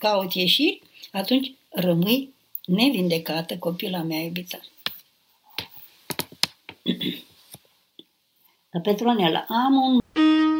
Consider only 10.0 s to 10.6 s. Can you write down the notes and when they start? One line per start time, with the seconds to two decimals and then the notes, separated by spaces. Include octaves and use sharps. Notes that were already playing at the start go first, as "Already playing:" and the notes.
10.16 D#4